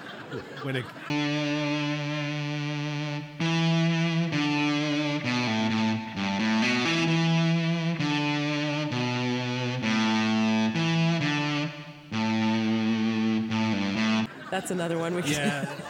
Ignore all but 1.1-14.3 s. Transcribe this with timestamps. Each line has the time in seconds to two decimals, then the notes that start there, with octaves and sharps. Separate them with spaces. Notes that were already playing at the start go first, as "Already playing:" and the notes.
Already playing: D3
3.40 E3
4.32 D3
5.24 B2
5.47 A2
5.70 A2
6.16 G2
6.39 A2
6.62 B2
6.85 E3
7.07 E3
7.99 D3
8.91 B2
9.83 A2
10.75 E3
11.21 D3
12.12 A2
13.50 A2
13.73 G2
13.96 A2